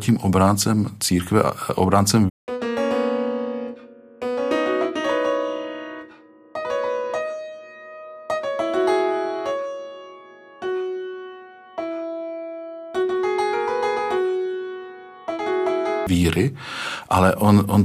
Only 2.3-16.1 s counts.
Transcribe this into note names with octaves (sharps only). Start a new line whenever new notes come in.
B3
A#3
C#4
B3
B3
C#4
D#4
F#4
E4
D#4
C#5
B4
C#5
D#5
B4
C#5
B4
D#5
D#5
C#5
E4
F#4
G#4
C#5
F#4
E4
F#4
F#4
G#4
G#4
A#4
B4
G#4
G#4
F#4
E4
G#4
F#4
E4
G#4